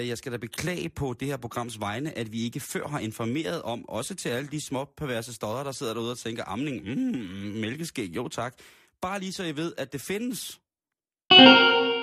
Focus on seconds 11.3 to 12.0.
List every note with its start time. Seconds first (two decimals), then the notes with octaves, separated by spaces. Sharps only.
11.31 F#4
11.39 C4
11.46 A#4